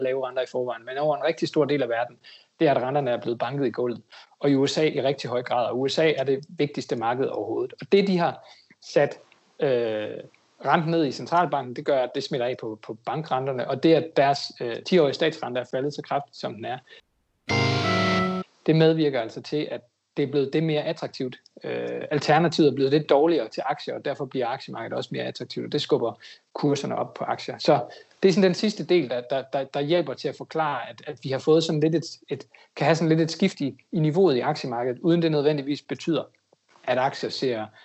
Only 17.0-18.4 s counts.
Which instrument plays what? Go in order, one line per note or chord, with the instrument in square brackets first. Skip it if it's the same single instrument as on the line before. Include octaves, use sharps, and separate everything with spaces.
[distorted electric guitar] D2 F5 [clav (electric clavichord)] G#2 A#4 G5 [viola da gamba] C3
[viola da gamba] F#3 [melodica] E5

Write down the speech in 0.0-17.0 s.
lave renter i forvejen, men over en rigtig stor del af verden, det er, at renterne er blevet banket i gulvet. Og i USA i rigtig høj grad, og USA er det vigtigste marked overhovedet. Og det, de har sat øh, renten ned i centralbanken, det gør, at det smitter af på, på bankrenterne, og det, at deres øh, 10-årige statsrente er faldet så kraftigt, som den er,